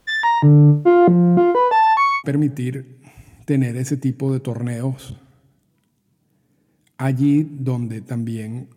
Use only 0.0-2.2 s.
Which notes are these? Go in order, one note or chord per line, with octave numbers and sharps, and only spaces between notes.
A6
A#5
D3
F4
F3
F4
B4
A5
C#6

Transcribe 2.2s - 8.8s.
permitir tener ese tipo de torneos allí donde también